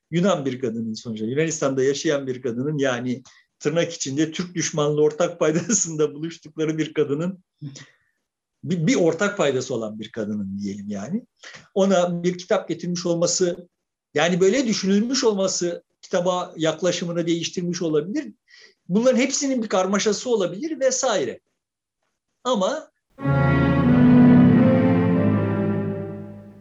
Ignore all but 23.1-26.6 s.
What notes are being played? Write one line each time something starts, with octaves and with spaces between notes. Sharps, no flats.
E2 C#3 F3 A#3 C#4
A1 G2 D3 F#3 B3
A#1 G#2 F3 A3 C4
G#1 G#2 E3 G3